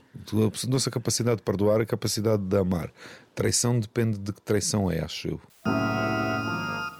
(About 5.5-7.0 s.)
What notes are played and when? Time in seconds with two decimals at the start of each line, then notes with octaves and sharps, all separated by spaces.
5.66 F#1 C2 F#2 A2 E5 F#5 D#6 F6
6.47 G#1 F3 A#3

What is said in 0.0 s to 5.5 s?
A nossa capacidade de perdoar e a capacidade de amar. Traição depende de que traição é, acho eu.